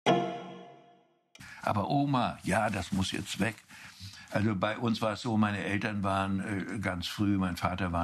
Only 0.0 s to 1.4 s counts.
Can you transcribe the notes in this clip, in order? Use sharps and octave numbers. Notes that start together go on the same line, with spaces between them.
D#2 D#3 E4 F4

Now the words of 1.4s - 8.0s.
Aber Oma, ja, das muss jetzt weg. Also bei uns war es so, meine Eltern waren äh, ganz früh, mein Vater war